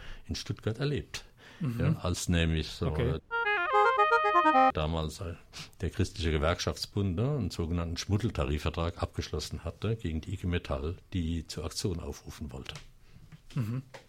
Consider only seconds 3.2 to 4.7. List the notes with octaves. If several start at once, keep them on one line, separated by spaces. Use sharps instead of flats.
A#4
G#4
F4
D#5
G#4 C5
A#4 C5
G#4 D#5
A#4 D#5
G#4
F4
D#4
C4